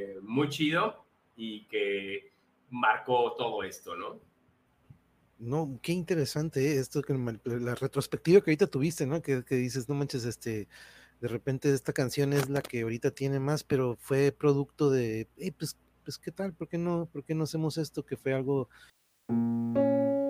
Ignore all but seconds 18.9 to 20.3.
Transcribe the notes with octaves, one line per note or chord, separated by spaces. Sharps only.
A#2
C#4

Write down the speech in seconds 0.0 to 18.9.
muy chido y que marcó todo esto, ¿no? No, qué interesante esto, que la retrospectiva que ahorita tuviste, ¿no? Que, dices, no manches, este, de repente esta canción es la que ahorita tiene más, pero fue producto de, pues, pues, ¿qué tal? ¿Por qué no, por qué no hacemos esto? Que fue algo